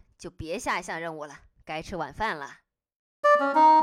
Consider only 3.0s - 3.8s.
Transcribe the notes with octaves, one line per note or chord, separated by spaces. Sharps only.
D5
C#4
D#4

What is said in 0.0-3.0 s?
就别下一项任务了，该吃晚饭了。